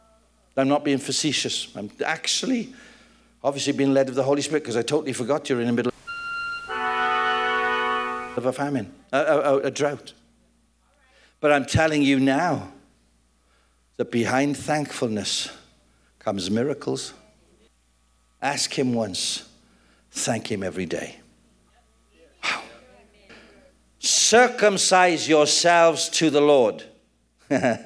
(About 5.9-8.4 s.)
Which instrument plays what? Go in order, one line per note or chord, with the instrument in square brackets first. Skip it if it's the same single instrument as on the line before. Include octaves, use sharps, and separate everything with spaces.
[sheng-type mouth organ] F6
[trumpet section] B3 F#4 [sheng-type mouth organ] A4 F#6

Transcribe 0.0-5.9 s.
I'm not being facetious. I'm actually, obviously, being led of the Holy Spirit because I totally forgot you're in the middle